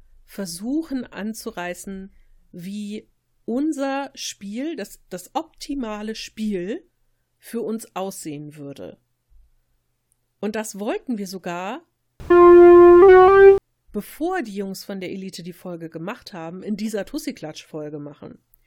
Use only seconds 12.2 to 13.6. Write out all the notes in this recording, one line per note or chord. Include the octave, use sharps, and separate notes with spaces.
F4
G4
F#4
G4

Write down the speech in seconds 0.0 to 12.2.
versuchen anzureißen, wie unser Spiel, das, das optimale Spiel für uns aussehen würde. Und das wollten wir sogar,